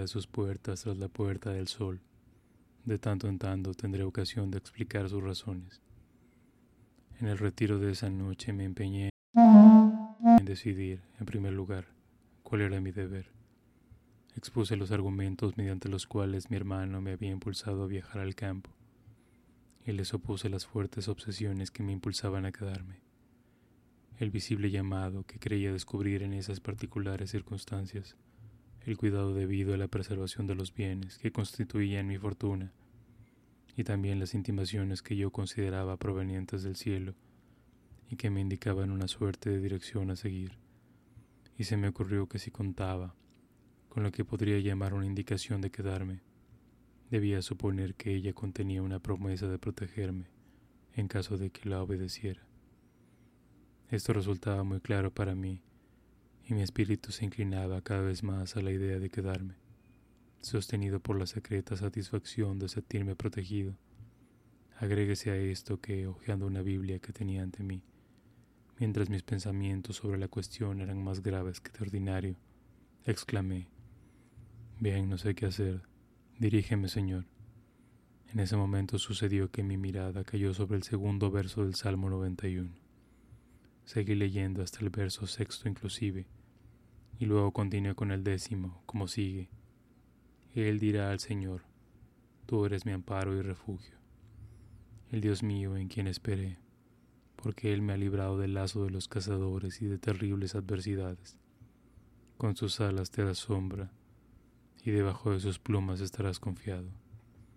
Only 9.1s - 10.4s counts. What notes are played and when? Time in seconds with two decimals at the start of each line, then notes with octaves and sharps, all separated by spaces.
9.37 A#3
9.46 A3
9.54 G#3
9.63 A3
10.23 A#3